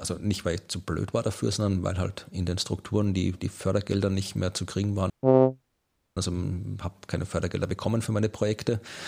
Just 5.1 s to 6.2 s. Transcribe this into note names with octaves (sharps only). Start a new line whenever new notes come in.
C3